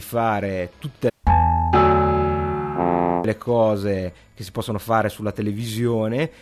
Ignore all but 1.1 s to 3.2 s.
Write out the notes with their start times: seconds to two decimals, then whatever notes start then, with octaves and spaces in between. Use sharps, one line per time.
1.27 E2 G#5 A5
1.73 D2 F#3 G#5 E6
2.77 F2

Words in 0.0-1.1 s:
fare tutte